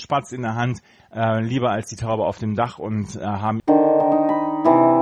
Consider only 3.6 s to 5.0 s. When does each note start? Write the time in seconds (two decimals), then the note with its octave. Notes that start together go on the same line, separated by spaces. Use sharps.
3.67 D3 D#3 C5
4.00 D#3
4.12 D#4
4.29 B5
4.64 C3 E3 E4